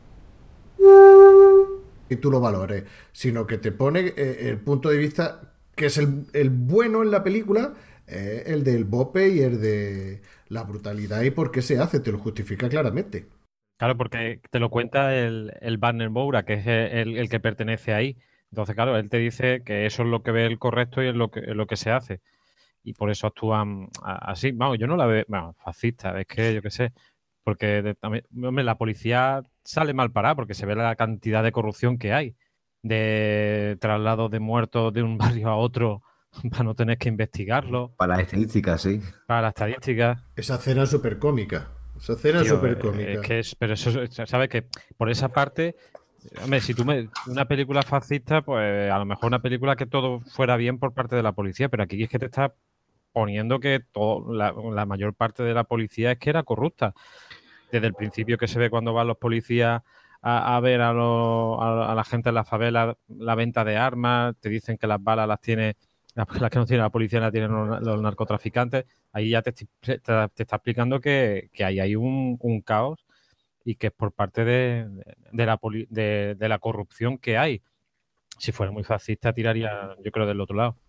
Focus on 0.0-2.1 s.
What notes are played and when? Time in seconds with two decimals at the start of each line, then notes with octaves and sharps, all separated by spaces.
0.80 G4